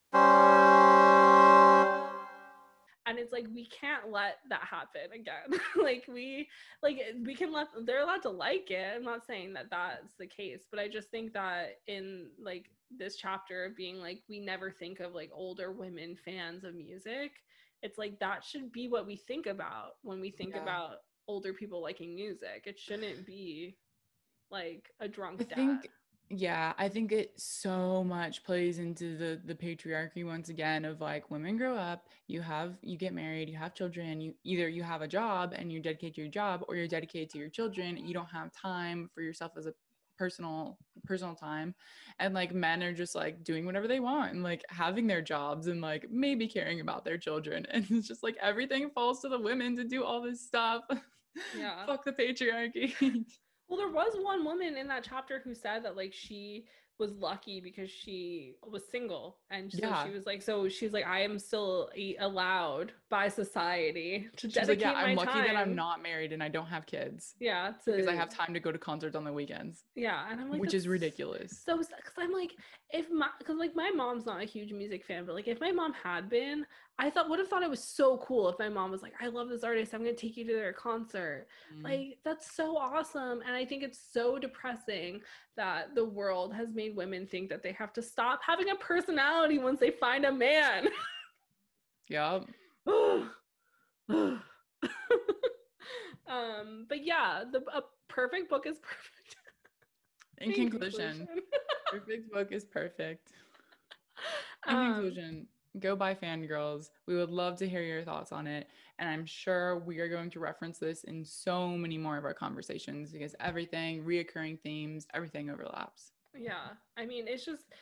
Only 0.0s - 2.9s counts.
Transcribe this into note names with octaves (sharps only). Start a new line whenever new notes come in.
G3 C#4 C5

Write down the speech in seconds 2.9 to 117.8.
And it's like we can't let that happen again. Like we like we can let they're allowed to like it. I'm not saying that that's the case but i just think that in like this chapter of being like we never think of like older women fans of music it's like that should be what we think about when we think Yeah. about older people liking music. It shouldn't be like a drunk I dad. think yeah, I think it so much plays into the the patriarchy once again of like women grow up, you have you get married, you have children, you either you have a job and you're dedicated to your job or you're dedicated to your children, you don't have time for yourself as a personal personal time. And like men are just like doing whatever they want and like having their jobs and like maybe caring about their children. And it's just like everything falls to the women to do all this stuff. Yeah. fuck the patriarchy Well, there was one woman in that chapter who said that like she was lucky because she was single and so Yeah. she was like so she's like I am still allowed by society to She's dedicate like, yeah, I'm lucky that I'm not married and I don't have kids yeah to, because I have time to go to concerts on the weekends, yeah and I'm like which is ridiculous. so because I'm like if my because like my mom's not a huge music fan but like if my mom had been I thought would have thought it was so cool if my mom was like I love this artist I'm gonna take you to their concert Mm. like that's so awesome and i think it's so depressing that the world has made women think that they have to stop having a personality once they find a man yeah. um but yeah the a perfect book is perfect In In conclusion, perfect book is perfect. In Um, conclusion, go buy Fangirls. We would love to hear your thoughts on it. And I'm sure we are going to reference this in so many more of our conversations because everything, reoccurring themes, everything overlaps. Yeah i mean it's just